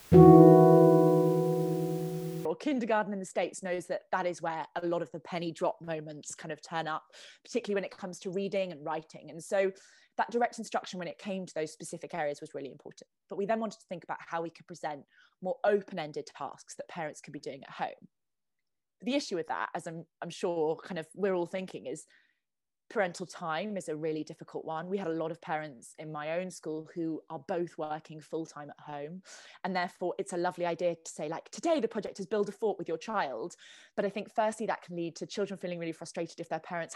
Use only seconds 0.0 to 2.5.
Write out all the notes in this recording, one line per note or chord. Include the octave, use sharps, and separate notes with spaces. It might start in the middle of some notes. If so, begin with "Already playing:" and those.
D#3 E3 F#4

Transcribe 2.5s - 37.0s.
or kindergarten in the states knows that that is where a lot of the penny drop moments kind of turn up particularly when it comes to reading and writing. And so that direct instruction when it came to those specific areas was really important. But we then wanted to think about how we could present more open-ended tasks that parents could be doing at home. The issue with that as i'm, I'm sure kind of we're all thinking is parental time is a really difficult one. We had a lot of parents in my own school who are both working full time at home. And therefore, it's a lovely idea to say, like, today the project is build a fort with your child. But I think, firstly, that can lead to children feeling really frustrated if their parents